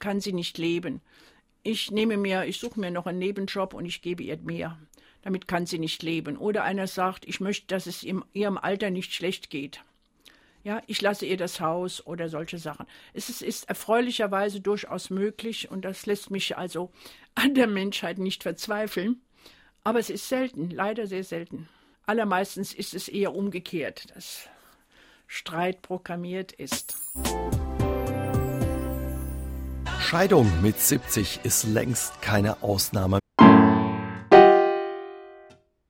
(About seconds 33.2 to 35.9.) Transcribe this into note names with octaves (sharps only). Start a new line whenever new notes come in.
F#2 A2 C6
F4 G4 D#5 F#5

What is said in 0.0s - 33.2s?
kann sie nicht leben. Ich nehme mir, ich suche mir noch einen Nebenjob und ich gebe ihr mehr damit kann sie nicht leben. Oder einer sagt, ich möchte, dass es in ihrem Alter nicht schlecht geht. Ja, ich lasse ihr das Haus oder solche Sachen. Es ist, ist erfreulicherweise durchaus möglich und das lässt mich also an der Menschheit nicht verzweifeln. Aber es ist selten, leider sehr selten. Allermeistens ist es eher umgekehrt, dass Streit programmiert ist. Scheidung mit 70 ist längst keine Ausnahme